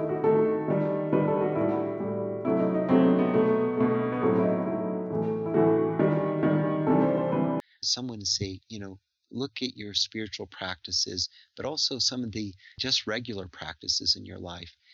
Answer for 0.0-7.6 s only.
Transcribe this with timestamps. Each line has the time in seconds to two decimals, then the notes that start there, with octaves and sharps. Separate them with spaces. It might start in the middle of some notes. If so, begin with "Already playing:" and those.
Already playing: D#3 A3 D#4 E4 G4
0.09 F#4
0.24 D#3 A3 A4
0.68 D#3 G3
1.13 D#3 G3 B4
1.28 A4
1.41 F#4
1.55 A2 G3 E4
1.68 F#4
2.00 A2 G3
2.44 C3 F#3 A3 E4
2.59 D#4
2.74 D#4
2.89 C3 F#3 A3 C4
3.04 B3
3.19 B3
3.34 B2 A3
3.77 B2 A3
4.12 B3
4.21 A2 F#3 A3 C4
4.39 E4
4.44 D#4
4.66 A2 F#3 A3 E4
5.10 A2 E3 A3
5.46 E4
5.54 A2 E3 A3 F#4
5.99 D#3 G3
6.43 D#3 G3
6.87 C3 E3 G3 A4
7.02 C5
7.17 C5
7.32 C3 E3 G3 B4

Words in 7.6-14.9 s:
someone to say, you know, look at your spiritual practices, but also some of the just regular practices in your life